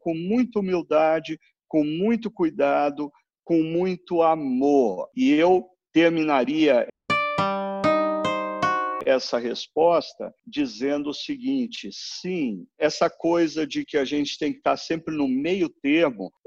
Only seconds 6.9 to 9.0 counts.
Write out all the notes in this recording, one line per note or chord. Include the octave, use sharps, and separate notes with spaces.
D5
G3
D#4
C5
F#4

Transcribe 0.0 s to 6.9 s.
com muita humildade, com muito cuidado, com muito amor. E eu terminaria